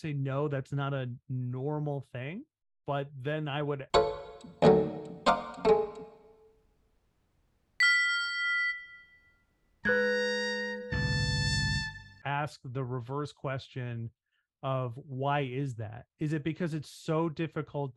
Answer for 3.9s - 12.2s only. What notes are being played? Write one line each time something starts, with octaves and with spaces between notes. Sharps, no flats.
F4 A4 B4 C#5
D2 A2 D#3 F#3
C5 D#5 F5 F#5 A#5 D6
G#3 A3
F6 B6
G#3 B4 A#5 F#6 G#6
G1 C2 A2 A5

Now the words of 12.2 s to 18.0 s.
ask the reverse question of why is that? Is it because it's so difficult